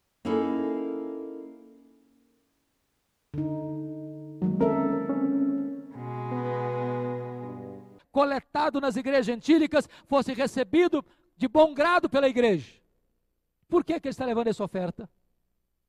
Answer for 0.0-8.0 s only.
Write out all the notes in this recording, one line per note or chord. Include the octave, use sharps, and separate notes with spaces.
A#3 C#4 D#4 E4 G#4 A4
D3 D#4
D#3 F#3 G#3 A#3
A#3 C4 C#4 A4 A#4 E5
C4 C#4
B2 G#3
B3
G2